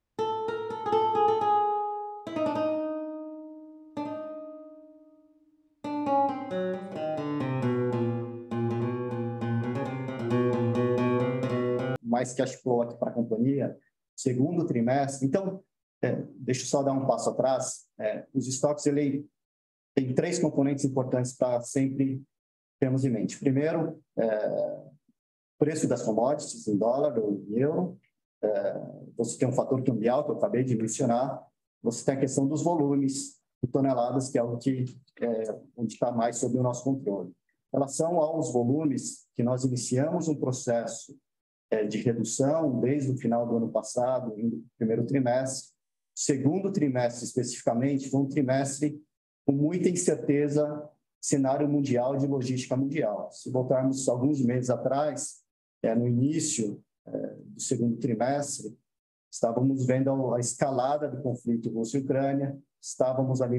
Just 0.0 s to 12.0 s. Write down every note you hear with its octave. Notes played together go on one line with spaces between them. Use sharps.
A4
A#4
A4
G#4
A4
G#4
A4
G#4
E4
D#4
D4
D#4
D4
D#4
D4
C#4
C4
F#3
G3
E3
D#3
D3
C3
B2
A#2
A#2
A#2
B2
A#2
A#2
B2
C#3
C3
C3
A#2
B2
A#2
B2
B2
C3
C3
B2
C3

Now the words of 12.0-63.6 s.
mais cash flow aqui para a companhia, segundo trimestre. Então, é, deixa eu só dar um passo atrás. os estoques, ele tem três componentes importantes para sempre termos em mente. Primeiro, preço das commodities em dólar ou em euro. É, você tem um fator cambial, que eu acabei de mencionar, você tem a questão dos volumes de toneladas, que é algo que é, onde está mais sob o nosso controle. Em relação aos volumes, que nós iniciamos um processo é, de redução desde o final do ano passado, no primeiro trimestre. Segundo trimestre, especificamente, foi um trimestre com muita incerteza cenário mundial de logística mundial. Se voltarmos alguns meses atrás, é, no início do segundo trimestre, estávamos vendo a escalada do conflito Rússia-Ucrânia, estávamos ali